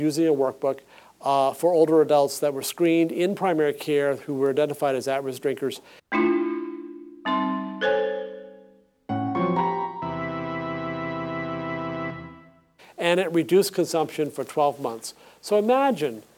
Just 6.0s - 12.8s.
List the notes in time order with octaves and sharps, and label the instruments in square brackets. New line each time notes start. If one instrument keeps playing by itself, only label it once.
[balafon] A3 D4 E4 F4
G3 C4 D#4 C6
A4 C5 C#5 G#5
[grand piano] A2 C#4 F#5
[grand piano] F3 F#3 C4 [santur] C#6
[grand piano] G4 [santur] A#5 B5
[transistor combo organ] E2 C3 E3 E5 B5